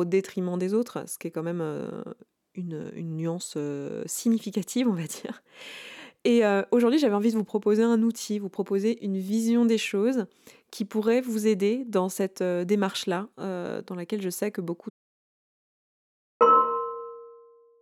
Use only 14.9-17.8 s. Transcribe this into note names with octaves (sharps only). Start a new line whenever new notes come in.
A#4 C6